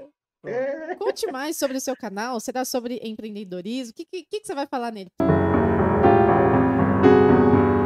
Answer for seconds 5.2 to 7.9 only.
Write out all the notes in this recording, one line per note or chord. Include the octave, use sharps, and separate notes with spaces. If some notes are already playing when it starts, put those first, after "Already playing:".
Already playing: C2 F#2 E4
F#1
D#2
E1
A2 F4 G4
A1
F2
G1
C3 F#4 G#4
E2
G2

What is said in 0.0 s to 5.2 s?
É. Conte mais sobre o seu canal. Será sobre empreendedorismo? O que, que, que, você vai falar nele?